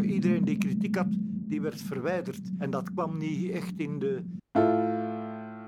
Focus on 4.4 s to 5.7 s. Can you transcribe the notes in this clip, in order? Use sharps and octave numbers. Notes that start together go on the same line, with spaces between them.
A2 E4 F4 A4